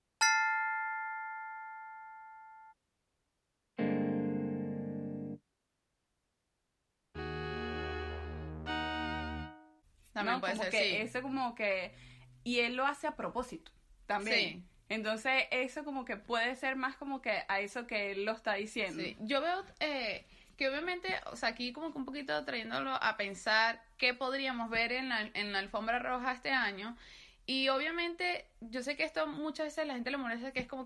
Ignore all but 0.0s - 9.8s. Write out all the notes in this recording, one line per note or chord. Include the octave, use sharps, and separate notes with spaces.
A5 F6 A6 C7
G2 D3 G#3 A#3 C4
D#2 F#4 G#4
D#4 F#5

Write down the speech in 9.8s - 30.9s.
También puede como ser, que ese como que y él lo hace a propósito también. Sí. Entonces, eso como que puede ser más como que a eso que él lo está diciendo. Sí. Yo veo eh, que obviamente, o sea, aquí como que un poquito trayéndolo a pensar qué podríamos ver en la, en la alfombra roja este año. Y obviamente, yo sé que esto muchas veces la gente le molesta, que es como